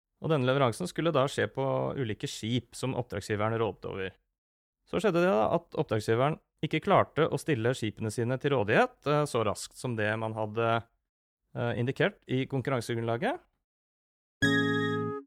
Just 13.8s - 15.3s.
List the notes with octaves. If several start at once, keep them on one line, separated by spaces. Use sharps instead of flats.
A2 E3 A#3 C#4 G#4 G#6 A#6